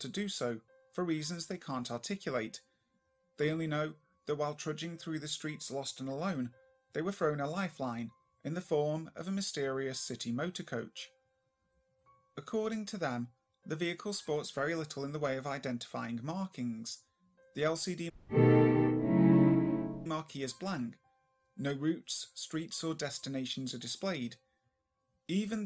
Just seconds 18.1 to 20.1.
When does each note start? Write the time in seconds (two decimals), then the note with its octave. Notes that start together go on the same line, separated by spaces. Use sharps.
18.32 B2 D#3 A3 G4 A4
19.00 C#3 F#3 A3 C#4 D#4 E4